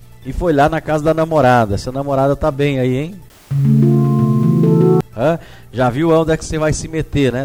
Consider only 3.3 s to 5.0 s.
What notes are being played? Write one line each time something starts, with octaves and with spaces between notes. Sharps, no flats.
C#3
A3
F4
A3
B2
E3
A4
F#4